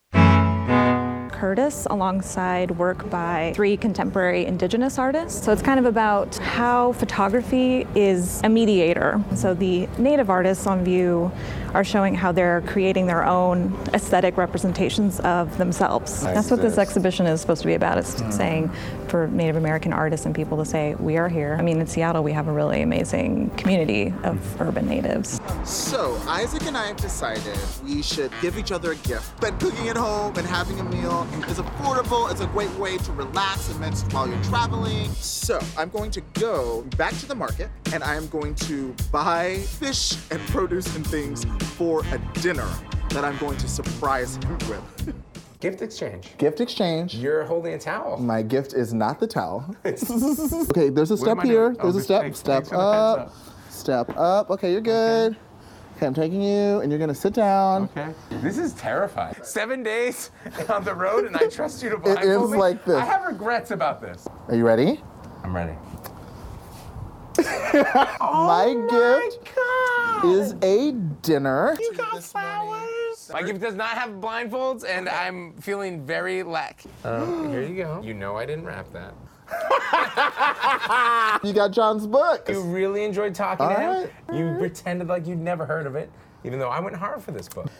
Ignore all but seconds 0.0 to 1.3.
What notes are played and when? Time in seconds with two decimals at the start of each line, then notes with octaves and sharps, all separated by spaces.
0.13 F#2 E3 A3 C#4 E4
0.67 B2 G#3 B3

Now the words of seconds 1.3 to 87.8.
Curtis alongside work by three contemporary indigenous artists. So, it's kind of about how photography is a mediator. So, the native artists on view are showing how they're creating their own aesthetic representations of themselves. That's what this see. exhibition is supposed to be about. It's hmm. saying for Native American artists and people to say, we are here. I mean, in Seattle, we have a really amazing community of urban natives. So, Isaac and I have decided we should give each other a gift. But cooking at home and having a meal is affordable. It's a great way to relax and mince while you're traveling. So, I'm going to go back to the market and I am going to buy fish and produce and things for a dinner that I'm going to surprise him with. Gift exchange. Gift exchange. You're holding a towel. My gift is not the towel. okay, there's a step here. doing? Oh, There's a oh, step. thanks- step thanks for the heads up. Step up. Okay, you're good. Okay, I'm taking you, and you're gonna sit down. Okay. This is terrifying. Seven days on the road, and I trust you to It blindfold is me? like this. I have regrets about this. Are you ready? I'm ready. my oh gift is a dinner. You got flowers. My gift does not have blindfolds, and I'm feeling very lack. Um, here you go. You know I didn't wrap that. You got John's book. You really enjoyed talking All to him. right. You pretended like you'd never heard of it, even though I went hard for this book.